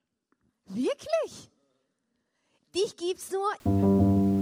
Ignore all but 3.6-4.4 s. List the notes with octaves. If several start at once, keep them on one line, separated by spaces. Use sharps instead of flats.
G2
G3
G2
G3